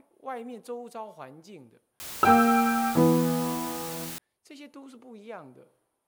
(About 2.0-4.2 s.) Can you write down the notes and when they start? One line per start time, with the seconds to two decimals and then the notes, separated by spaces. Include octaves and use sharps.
2.23 A#3 G5 E6
2.95 E3 B3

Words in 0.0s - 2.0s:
外面周遭环境的，